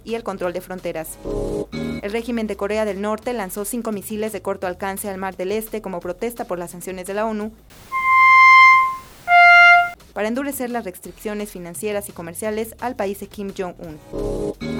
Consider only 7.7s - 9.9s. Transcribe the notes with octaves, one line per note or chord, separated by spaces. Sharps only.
C6
F5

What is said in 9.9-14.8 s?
para endurecer las restricciones financieras y comerciales al país de Kim Jong-un.